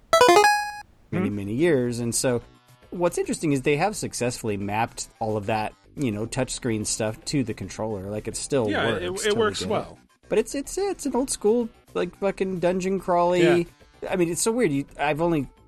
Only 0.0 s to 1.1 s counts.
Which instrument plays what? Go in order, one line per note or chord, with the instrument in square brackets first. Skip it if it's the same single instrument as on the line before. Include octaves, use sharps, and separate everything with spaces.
[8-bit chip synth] E5
B4
F4
G#4
G#5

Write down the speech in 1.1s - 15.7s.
many many years, and so what's interesting is they have successfully mapped all of that you know touchscreen stuff to the controller. Like it still Yeah, works. it- it works well. But it's it's it's an old school like fucking dungeon crawly. I mean, it's so weird. You, I've only